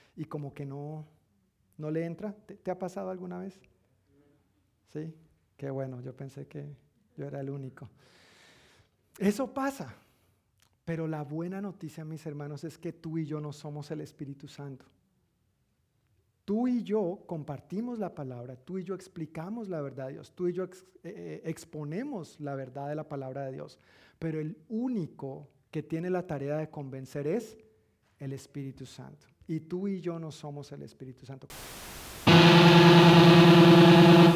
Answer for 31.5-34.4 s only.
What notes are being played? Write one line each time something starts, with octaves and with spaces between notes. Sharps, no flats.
E3 F3